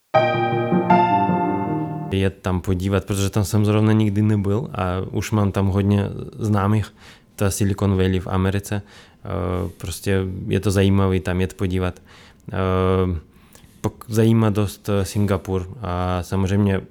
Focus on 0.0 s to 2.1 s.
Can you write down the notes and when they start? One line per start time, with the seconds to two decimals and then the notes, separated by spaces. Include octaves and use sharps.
0.14 A#2 D#5 G5
0.34 A#2
0.52 A#2
0.72 F3
0.90 F3 F5 A5
1.10 G2
1.29 F3
1.47 G2
1.67 D#3
1.85 D#3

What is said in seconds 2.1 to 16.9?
jet tam podívat, protože tam jsem zrovna nikdy nebyl a už mám tam hodně známých, ta Silicon Valley v Americe, eh, prostě je to zajímavé tam jet podívat. Zajímá dost Singapur a samozřejmě,